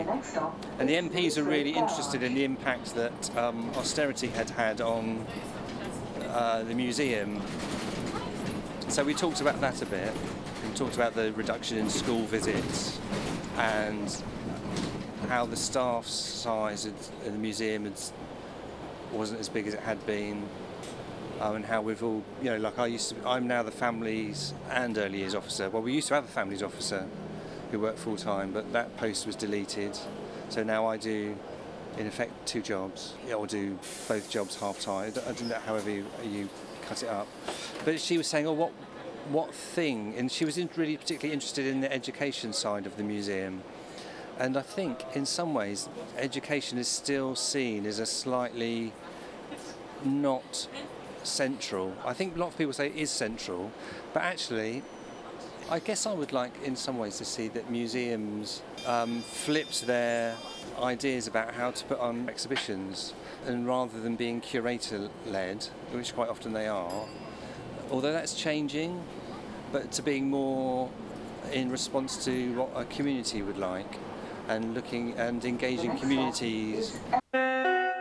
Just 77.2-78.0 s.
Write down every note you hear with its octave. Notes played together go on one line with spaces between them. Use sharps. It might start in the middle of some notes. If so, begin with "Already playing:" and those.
C4
F#4